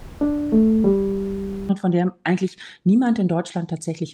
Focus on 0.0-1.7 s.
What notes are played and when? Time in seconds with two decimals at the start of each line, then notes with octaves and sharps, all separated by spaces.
0.21 D4
0.52 A3
0.84 G3